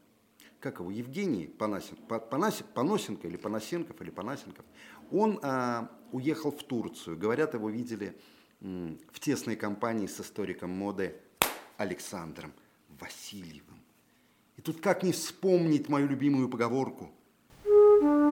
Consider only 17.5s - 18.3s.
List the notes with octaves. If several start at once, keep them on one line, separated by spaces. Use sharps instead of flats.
G#4
D4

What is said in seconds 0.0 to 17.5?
Как его? Евгений Панасин, Панасин, Паносенко или Панасенков или Панасенков. Он а, уехал в Турцию. Говорят, его видели м, в тесной компании с историком моды Александром Васильевым. И тут как не вспомнить мою любимую поговорку?